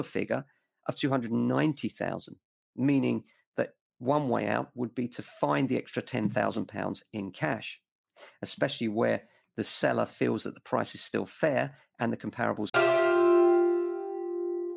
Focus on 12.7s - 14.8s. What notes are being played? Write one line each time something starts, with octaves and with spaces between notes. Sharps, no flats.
F4 G4 E5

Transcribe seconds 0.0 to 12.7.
figure of 290,000, meaning that one way out would be to find the extra 10,000 pounds in cash, especially where the seller feels that the price is still fair and the comparables